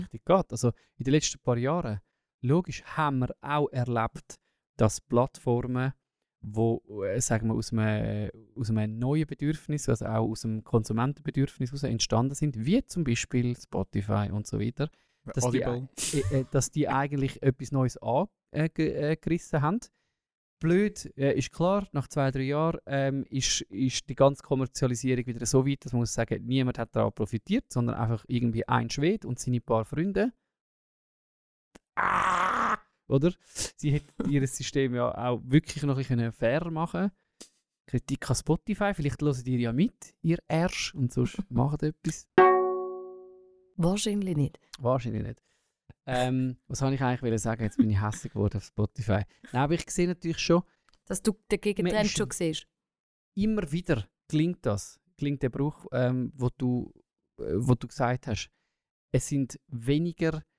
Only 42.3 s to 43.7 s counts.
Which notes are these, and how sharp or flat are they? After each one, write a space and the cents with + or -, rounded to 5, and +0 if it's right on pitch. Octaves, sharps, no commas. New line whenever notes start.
F#4 +5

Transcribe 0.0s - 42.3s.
Richtung geht. Also in den letzten paar Jahren, logisch, haben wir auch erlebt, dass Plattformen, wo, äh, sagen wir, aus einem, aus einem neuen Bedürfnis, also auch aus einem Konsumentenbedürfnis heraus entstanden sind, wie zum Beispiel Spotify und so weiter, dass die, äh, äh, dass die eigentlich etwas Neues angerissen haben. Blöd äh, ist klar, nach zwei, drei Jahren ähm, ist, ist die ganze Kommerzialisierung wieder so weit, dass man muss sagen, niemand hat daran profitiert, sondern einfach irgendwie ein Schwed und seine paar Freunde. Ah! Oder? Sie hätten ihr System ja auch wirklich noch ein bisschen fairer machen Kritik an Spotify, vielleicht hören ihr ja mit, ihr Ersch, und sonst macht etwas.